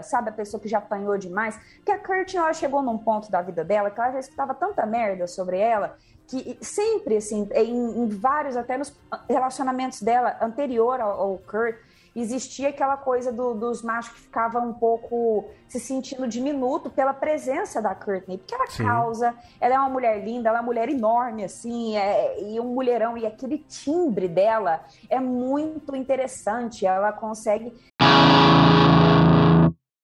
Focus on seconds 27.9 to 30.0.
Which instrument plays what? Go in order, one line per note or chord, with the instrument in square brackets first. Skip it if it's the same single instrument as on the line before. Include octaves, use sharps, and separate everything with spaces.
[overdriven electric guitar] E2 C#3